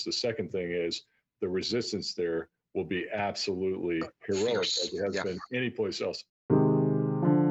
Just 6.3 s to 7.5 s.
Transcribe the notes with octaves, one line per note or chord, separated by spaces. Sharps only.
C3 D#3 G#3
D3 F3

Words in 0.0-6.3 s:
The second thing is the resistance there will be absolutely heroic as it has yeah. been anyplace else.